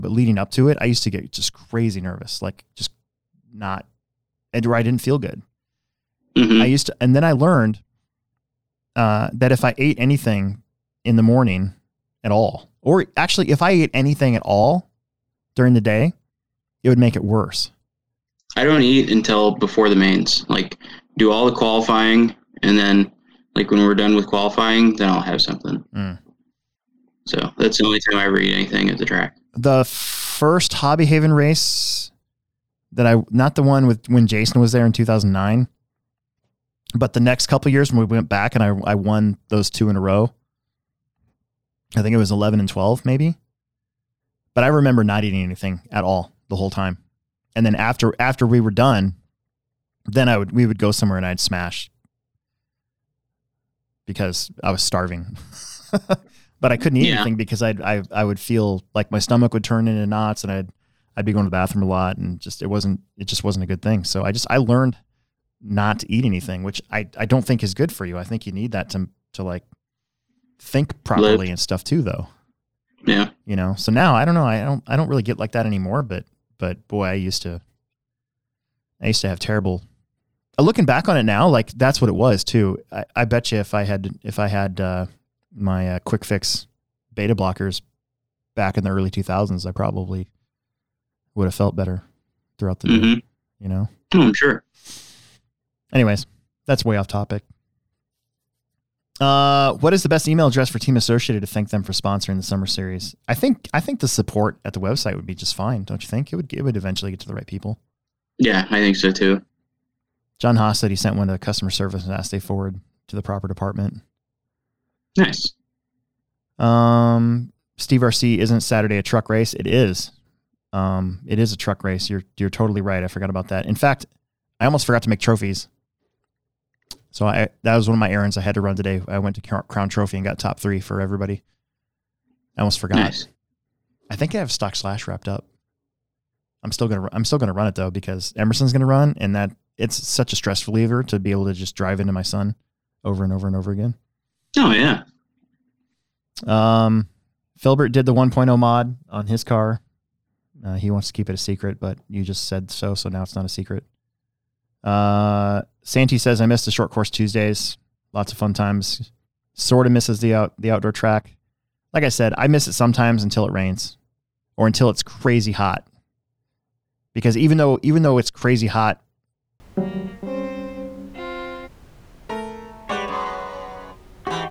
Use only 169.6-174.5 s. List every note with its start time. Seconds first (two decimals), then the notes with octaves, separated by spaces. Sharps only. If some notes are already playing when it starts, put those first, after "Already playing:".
169.77 D#2 F#3 G3 A#3
170.23 G3 C4 C#4 C5
171.14 C4 F4
172.29 A3 A#4
172.89 G3 G#3 B4 C#5 D5 F#5
173.08 F#2
174.27 G#2 E3 F#4 G4 G5